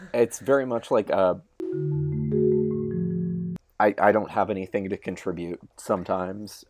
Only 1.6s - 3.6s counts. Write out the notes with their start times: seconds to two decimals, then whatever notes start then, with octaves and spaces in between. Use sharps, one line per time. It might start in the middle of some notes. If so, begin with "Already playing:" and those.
Already playing: E4 F#4
1.72 D3
1.92 F2
2.12 A3
2.32 A3 F#4 G#4
2.52 A3
2.71 A2
2.91 F3
3.11 F3
3.30 A2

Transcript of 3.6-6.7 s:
I I don't have anything to contribute sometimes.